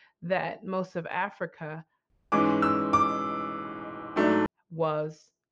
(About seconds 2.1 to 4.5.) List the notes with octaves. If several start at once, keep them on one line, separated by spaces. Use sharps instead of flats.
G#2 E3 G#3 C#4 D6
E6
D6
G#2 F#3 A3 D4